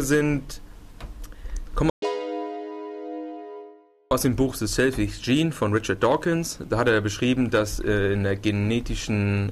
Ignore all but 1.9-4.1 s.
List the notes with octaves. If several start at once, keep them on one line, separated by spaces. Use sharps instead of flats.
D#4 G#4 B4 D#5 F5 B5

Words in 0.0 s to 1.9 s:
sind, kommen